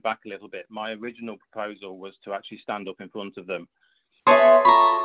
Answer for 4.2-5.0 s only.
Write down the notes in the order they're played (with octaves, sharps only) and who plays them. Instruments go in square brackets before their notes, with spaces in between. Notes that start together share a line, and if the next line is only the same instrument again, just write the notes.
[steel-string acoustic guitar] B3 G#4 E5 [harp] C#5 A5 D#6 [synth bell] C6
[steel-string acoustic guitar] F4 A4 [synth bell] A#5 B5 [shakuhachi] C#6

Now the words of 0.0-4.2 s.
back a little bit, my original proposal was to actually stand up in front of them